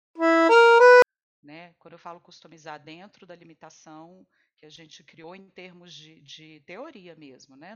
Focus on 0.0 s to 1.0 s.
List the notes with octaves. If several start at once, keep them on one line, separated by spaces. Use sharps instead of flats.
E4
A#4
B4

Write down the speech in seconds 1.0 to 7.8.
Né? Quando eu falo customizar dentro da limitação que a gente criou em termos de, de teoria mesmo, né?